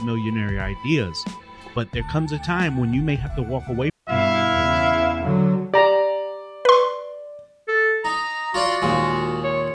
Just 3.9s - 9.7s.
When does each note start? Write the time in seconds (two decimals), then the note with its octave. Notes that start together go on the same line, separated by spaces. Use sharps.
4.08 G2 B2 E4 E5 F5
4.54 E2 C#3
5.22 D3 F#3
5.74 G4 D5 A#5
6.65 B4 C6
7.68 A4
8.05 D#4 A#5
8.54 F4 F#4 D5 C6
8.82 D#2 A#2 G#3
9.44 C#5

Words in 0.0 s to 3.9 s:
millionaire ideas. But there comes a time when you may have to walk away